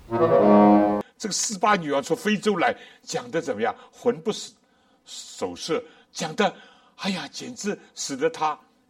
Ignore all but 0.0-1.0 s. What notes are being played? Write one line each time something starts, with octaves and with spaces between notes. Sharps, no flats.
A#2
E3
C#3
G#2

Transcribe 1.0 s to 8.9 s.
这个四八女王从非洲来，讲的怎么样，魂不守舍，讲的，哎呀，简直使得他